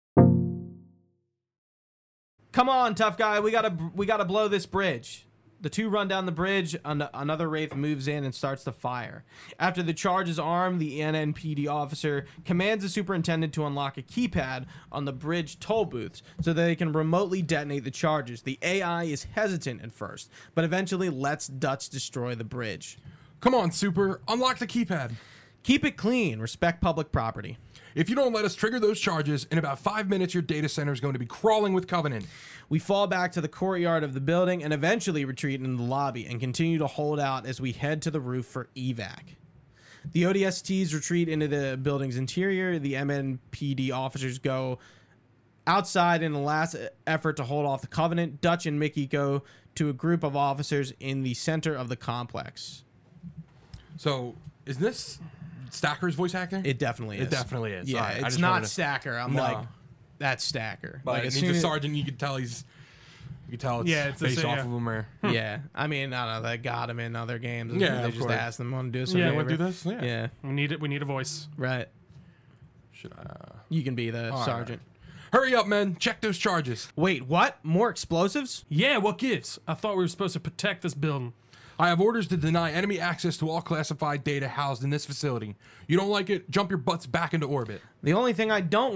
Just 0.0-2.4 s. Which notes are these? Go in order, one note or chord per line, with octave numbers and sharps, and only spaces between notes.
G2 C3 F3 A#3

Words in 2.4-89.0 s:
Come on, tough guy, we gotta we gotta blow this bridge. The two run down the bridge. An- another wraith moves in and starts to fire. After the charge is armed, the NMPD officer commands the superintendent to unlock a keypad on the bridge toll booths so that they can remotely detonate the charges. The AI is hesitant at first, but eventually lets Dutch destroy the bridge. Come on, Super. Unlock the keypad. Keep it clean. Respect public property. If you don't let us trigger those charges, in about five minutes, your data center is going to be crawling with Covenant. We fall back to the courtyard of the building and eventually retreat into the lobby and continue to hold out as we head to the roof for evac. The ODSTs retreat into the building's interior. The NMPD officers go outside in a last effort to hold off the Covenant. Dutch and Mickey go to a group of officers in the center of the complex. So, is this Stacker's voice actor? It definitely is. It definitely is. Yeah, All right, I it's just not wanted to- Stacker. I'm No. like, that's Stacker. But like, as Ninja soon as- Sergeant, you could tell he's. You could tell it's Yeah, it's the based same- off yeah. of him. Or, yeah, I mean, I don't know. They got him in other games. Yeah, they of just course. asked them want to do some. Yeah, favor. wanna do this? Yeah. yeah, We need it. We need a voice. right. Should I? Uh, you can be the All right. sergeant. Hurry up, men. Check those charges. Wait, what? More explosives? Yeah, what gives? I thought we were supposed to protect this building. I have orders to deny enemy access to all classified data housed in this facility. You don't like it? Jump your butts back into orbit. The only thing I don't